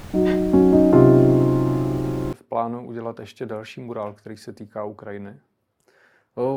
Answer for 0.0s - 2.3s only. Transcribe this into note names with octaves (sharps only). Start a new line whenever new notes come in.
F#3 D#4
F#3 C#4
D#4
C3 F4